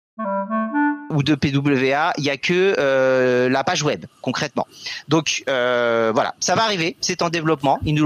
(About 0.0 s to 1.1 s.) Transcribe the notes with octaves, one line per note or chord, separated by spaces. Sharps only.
A3
G3
A3
D4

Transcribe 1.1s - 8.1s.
ou de PWA, il n'y a que la page web concrètement. Donc voilà, ça va arriver, c'est en développement. Ils nous